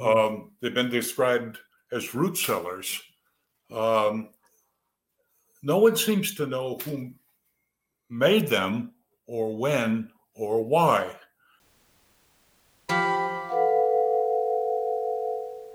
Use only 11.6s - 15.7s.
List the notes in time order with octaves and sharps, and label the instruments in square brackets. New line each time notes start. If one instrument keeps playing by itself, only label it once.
[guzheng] F3 G4 [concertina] B5
[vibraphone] A4 B4 F5 F#5